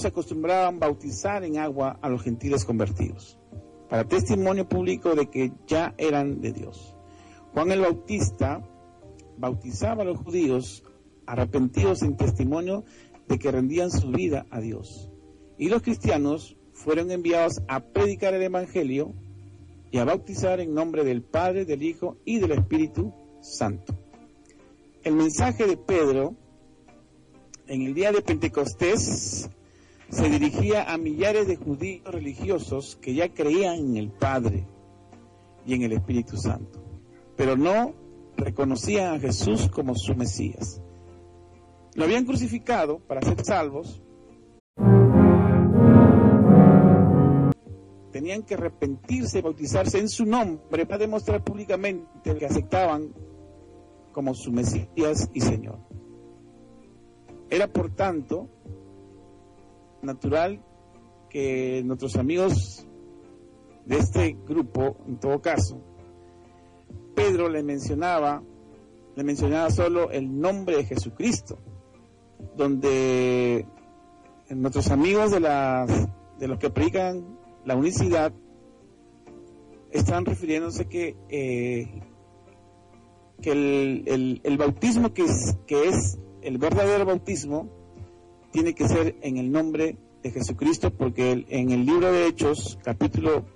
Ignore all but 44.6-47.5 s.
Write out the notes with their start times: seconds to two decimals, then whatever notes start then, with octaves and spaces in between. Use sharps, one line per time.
44.80 A#1 A#2 G3
45.11 F2 G#2 C3 F3 G#3
45.73 G1 F2 A2 C3 G#3 A#3
46.43 A1 G2 D#3 F3 F#3
47.02 F#1 E2 C#3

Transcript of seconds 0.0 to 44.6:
acostumbraban bautizar en agua a los gentiles convertidos, para testimonio público de que ya eran de Dios. Juan el Bautista bautizaba a los judíos arrepentidos en testimonio de que rendían su vida a Dios. Y los cristianos fueron enviados a predicar el Evangelio y a bautizar en nombre del Padre, del Hijo y del Espíritu Santo. El mensaje de Pedro en el día de Pentecostés se dirigía a millares de judíos religiosos que ya creían en el Padre y en el Espíritu Santo, pero no reconocían a Jesús como su Mesías. Lo habían crucificado para ser salvos,